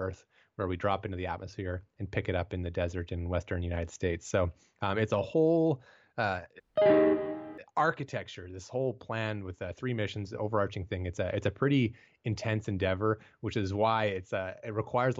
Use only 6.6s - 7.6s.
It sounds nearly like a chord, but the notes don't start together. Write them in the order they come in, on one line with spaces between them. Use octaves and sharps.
D#5 G#4 G4 D#4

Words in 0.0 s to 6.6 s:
Earth, where we drop into the atmosphere and pick it up in the desert in western United States. So um, it's a whole uh,